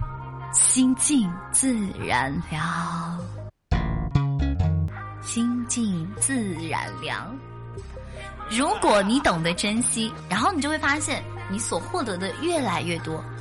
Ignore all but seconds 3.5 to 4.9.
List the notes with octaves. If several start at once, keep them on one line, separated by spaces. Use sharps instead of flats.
D1 A1 A#2
C#3
C#2 C#4
F2 D#3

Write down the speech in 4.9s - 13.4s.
心静自然凉。如果你懂得珍惜，然后你就会发现，你所获得的越来越多，